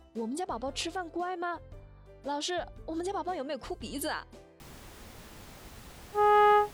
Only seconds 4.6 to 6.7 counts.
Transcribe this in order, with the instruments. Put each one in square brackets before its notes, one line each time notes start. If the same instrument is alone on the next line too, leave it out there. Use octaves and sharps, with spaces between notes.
[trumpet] G#4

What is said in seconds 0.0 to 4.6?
我们家宝宝吃饭乖吗？老师，我们家宝宝有没有哭鼻子啊？